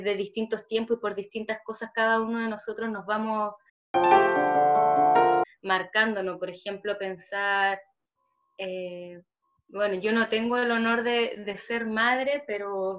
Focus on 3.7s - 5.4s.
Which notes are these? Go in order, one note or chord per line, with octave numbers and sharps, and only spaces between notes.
F3 G5
A5
A3 G4 G5
D3
D3
A3
D3
F4 A#4 A#5